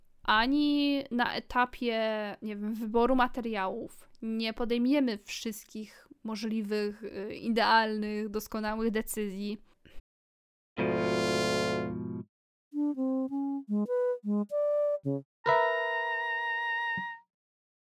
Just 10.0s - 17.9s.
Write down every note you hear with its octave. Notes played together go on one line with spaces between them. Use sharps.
D2 G#2 B2 F3 F4
D4
C4
C#4
G#3
B4
G#3
D5
C#3
A#4 B4 E5 A#5